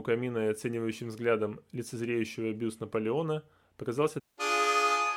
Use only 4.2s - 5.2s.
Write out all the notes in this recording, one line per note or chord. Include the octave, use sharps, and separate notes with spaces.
D4 F4 G#4 D#6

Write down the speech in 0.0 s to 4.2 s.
камина и оценивающим взглядом лицезреющего бюст Наполеона– показался